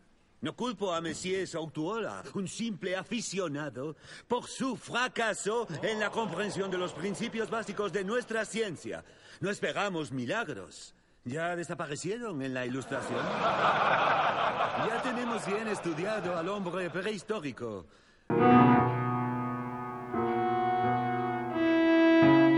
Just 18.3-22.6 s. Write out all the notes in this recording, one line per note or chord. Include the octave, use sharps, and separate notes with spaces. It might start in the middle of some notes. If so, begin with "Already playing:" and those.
Already playing: A#2 D#3 F#3
B2 B3
B2
C#3
B2
A#2 F#4
B2
E4
C#3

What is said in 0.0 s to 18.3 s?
No culpo a Monsieur Sautuola, un simple aficionado, por su fracaso en la comprensión de los principios básicos de nuestra ciencia. No esperamos milagros. ¿Ya desaparecieron en la ilustración? Ya tenemos bien estudiado al hombre prehistórico.